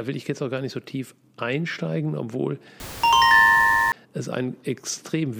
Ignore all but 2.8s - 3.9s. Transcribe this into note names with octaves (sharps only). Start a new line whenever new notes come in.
A#5
C6
A#6
A6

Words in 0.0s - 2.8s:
Da will ich jetzt auch gar nicht so tief einsteigen, obwohl